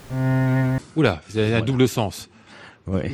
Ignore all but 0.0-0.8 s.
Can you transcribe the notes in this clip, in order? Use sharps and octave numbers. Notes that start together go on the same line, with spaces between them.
C3